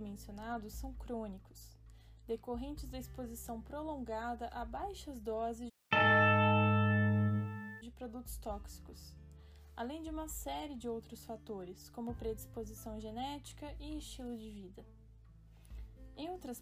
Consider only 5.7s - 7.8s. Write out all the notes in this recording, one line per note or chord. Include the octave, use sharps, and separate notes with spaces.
G#2 A4 D#5 G#5